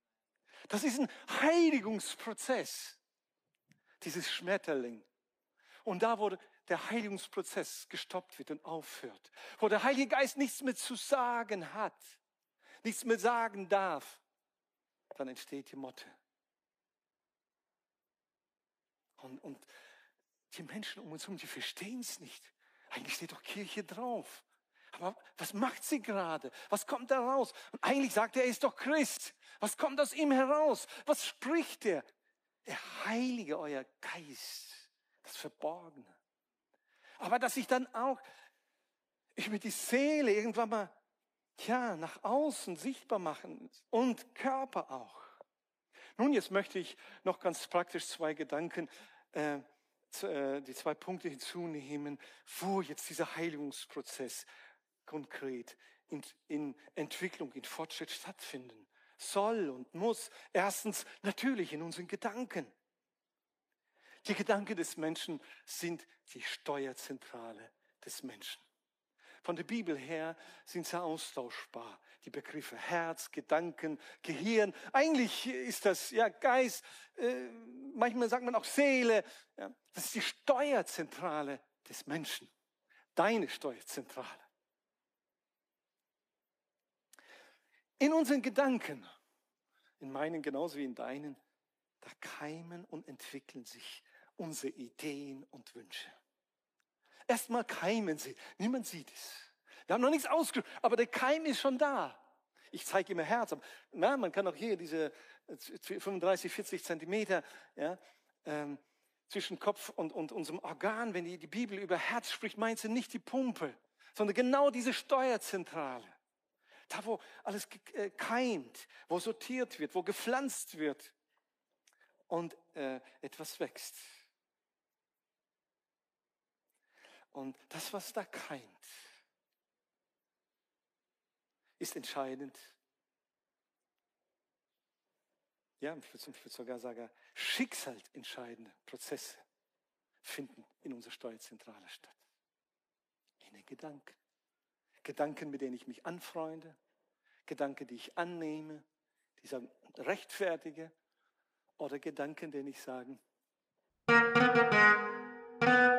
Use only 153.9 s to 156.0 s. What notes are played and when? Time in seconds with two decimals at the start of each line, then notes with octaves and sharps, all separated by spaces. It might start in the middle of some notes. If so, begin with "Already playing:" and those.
154.08 A#3
154.35 A#3
154.40 B3
154.55 A#3
154.72 G#3
155.61 A#3
155.66 B3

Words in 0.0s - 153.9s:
Das ist ein Heiligungsprozess, dieses Schmetterling. Und da, wo der Heiligungsprozess gestoppt wird und aufhört, wo der Heilige Geist nichts mehr zu sagen hat, nichts mehr sagen darf, dann entsteht die Motte. Und, und die Menschen um uns herum, die verstehen es nicht. Eigentlich steht doch Kirche drauf. Aber was macht sie gerade? Was kommt da raus? Und eigentlich sagt er, er ist doch Christ. Was kommt aus ihm heraus? Was spricht er? Er heilige euer Geist, das Verborgene. Aber dass ich dann auch über die Seele irgendwann mal, ja, nach außen sichtbar machen und Körper auch. Nun, jetzt möchte ich noch ganz praktisch zwei Gedanken äh, äh, die zwei Punkte hinzunehmen, wo jetzt dieser Heiligungsprozess konkret in, in Entwicklung, in Fortschritt stattfinden soll und muss. Erstens natürlich in unseren Gedanken. Die Gedanken des Menschen sind die Steuerzentrale des Menschen. Von der Bibel her sind sie austauschbar. Die Begriffe Herz, Gedanken, Gehirn. Eigentlich ist das ja Geist. Äh, manchmal sagt man auch Seele. Ja, das ist die Steuerzentrale des Menschen. Deine Steuerzentrale. In unseren Gedanken, in meinen genauso wie in deinen, da keimen und entwickeln sich unsere Ideen und Wünsche. Erstmal keimen sie. Niemand sieht es. Wir haben noch nichts ausgesprochen, aber der Keim ist schon da. Ich zeige immer Herz. Aber, na, man kann auch hier diese 35, äh, 40 Zentimeter ja, ähm, zwischen Kopf und, und unserem Organ, wenn die, die Bibel über Herz spricht, meint sie nicht die Pumpe, sondern genau diese Steuerzentrale. Da, wo alles äh, keimt, wo sortiert wird, wo gepflanzt wird und äh, etwas wächst. Und das, was da keimt, ist entscheidend. Ja, ich würde, ich würde sogar sagen, schicksalentscheidende Prozesse finden in unserer Steuerzentrale statt. In den Gedanken. Gedanken, mit denen ich mich anfreunde, Gedanken, die ich annehme, die sagen, rechtfertige, oder Gedanken, denen ich sage,